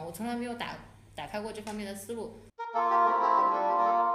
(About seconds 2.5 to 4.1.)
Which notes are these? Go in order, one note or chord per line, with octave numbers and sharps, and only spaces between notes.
A#4
A#3 F4 A4
G4
A3 C4 E4 A#4
G4
G3 D4 F4 G4
A4
A#3 F4 G4
A#4
A4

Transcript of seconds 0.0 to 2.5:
我从来没有打打开过这方面的思路。